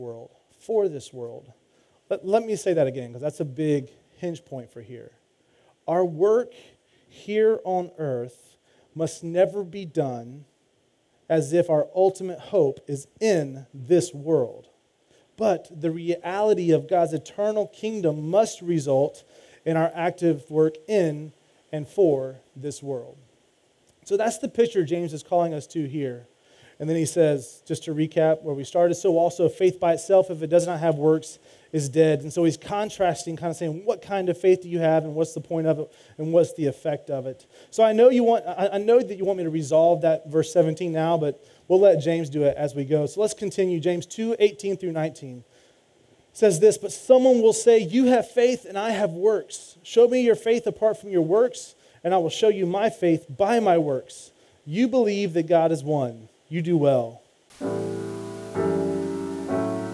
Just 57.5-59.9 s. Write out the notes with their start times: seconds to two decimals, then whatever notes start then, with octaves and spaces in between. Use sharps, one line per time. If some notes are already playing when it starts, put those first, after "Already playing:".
57.60 A2 E3 G3 B3 D4
58.55 F#2 E3 G3 D4 A4
59.48 A2 F#3 A3 C#4 F#4